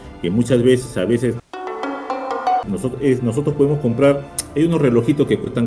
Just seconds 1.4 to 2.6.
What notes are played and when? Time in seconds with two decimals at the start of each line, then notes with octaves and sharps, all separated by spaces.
1.53 F#4
1.67 A3
1.83 C#4
2.10 C4
2.31 A#3
2.47 F#5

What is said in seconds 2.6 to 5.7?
nosotros, nosotros podemos comprar, hay unos relojitos que cuestan